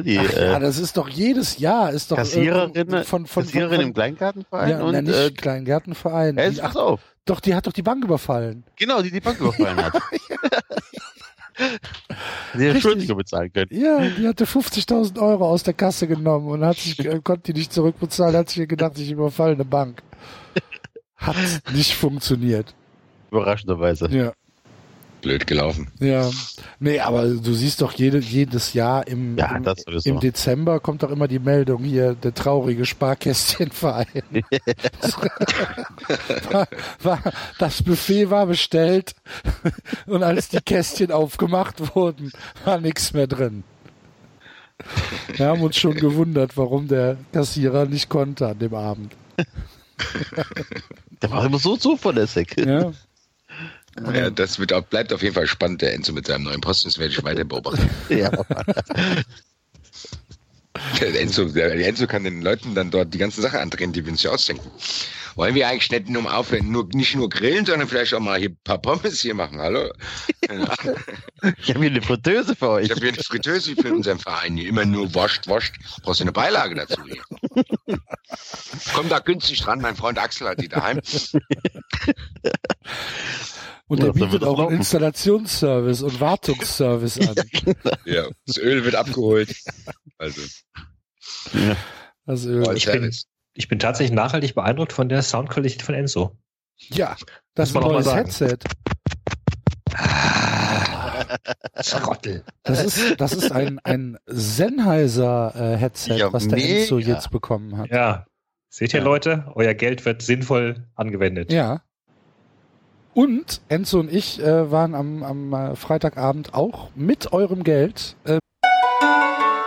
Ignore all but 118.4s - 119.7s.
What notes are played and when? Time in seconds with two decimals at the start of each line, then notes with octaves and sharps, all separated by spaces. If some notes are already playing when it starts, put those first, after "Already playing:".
118.63 F#5
118.83 B4
119.01 D4
119.21 C#5
119.40 A3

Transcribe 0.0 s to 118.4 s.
Die, Ach, äh, ja, das ist doch jedes Jahr, ist doch Kassiererin, von, von, Kassiererin von, im Kleingartenverein ja, und nein, nicht äh, Kleingartenverein. Ja, die, ach, auf. Doch, die hat doch die Bank überfallen. Genau, die die Bank überfallen hat. Der Richtig. Schuldiger bezahlen können. Ja, die hatte 50.000 Euro aus der Kasse genommen und hat sich, äh, konnte die nicht zurückbezahlen, hat sich gedacht, ich überfalle eine Bank. Hat nicht funktioniert. Überraschenderweise. Ja. Blöd gelaufen. Ja, nee, aber du siehst doch jede, jedes Jahr im, Ja, im, im Dezember kommt doch immer die Meldung hier, der traurige Sparkästchenverein. war, war, das Buffet war bestellt und als die Kästchen aufgemacht wurden, war nichts mehr drin. Wir haben uns schon gewundert, warum der Kassierer nicht konnte an dem Abend. Der war immer so zuverlässig. Ja, Ja, das wird auch, bleibt auf jeden Fall spannend, der Enzo mit seinem neuen Posten. Das werde ich weiter beobachten. Ja. Der Enzo, der Enzo kann den Leuten dann dort die ganzen Sachen andrehen, die wir uns ja ausdenken. Wollen wir eigentlich nicht nur aufhören, nur, nicht nur grillen, sondern vielleicht auch mal hier ein paar Pommes hier machen, hallo? Ja. Ich habe hier eine Fritteuse für euch. Ich habe hier eine Fritteuse für unseren Verein, hier immer nur wascht, wascht. Brauchst du eine Beilage dazu hier. Komm da günstig dran, mein Freund Axel hat die daheim. und Ja, er bietet auch einen. Installationsservice und Wartungsservice an. Ja, das Öl wird abgeholt. Also, Das Öl. Ich bin, Service. Ich bin tatsächlich nachhaltig beeindruckt von der Soundqualität von Enzo. Ja, das ist Muss ein neues sagen. Headset. Schrottel. Das ist, das ist ein, ein Sennheiser äh, Headset, Ja, was der mega. Enzo jetzt bekommen hat. Ja. Seht ihr, Ja. Leute? Euer Geld wird sinnvoll angewendet. Ja. Und Enzo und ich äh, waren am, am äh, Freitagabend auch mit eurem Geld äh,